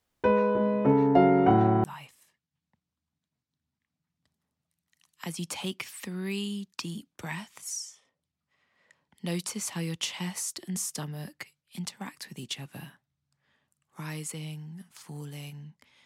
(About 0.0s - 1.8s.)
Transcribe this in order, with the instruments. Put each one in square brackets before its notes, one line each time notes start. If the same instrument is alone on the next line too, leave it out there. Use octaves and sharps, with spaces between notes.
[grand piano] G#3 B4
G#3
C#3 A4
F#3 F5
A2 F#5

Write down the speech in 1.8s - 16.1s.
life. As you take three deep breaths, notice how your chest and stomach interact with each other, rising falling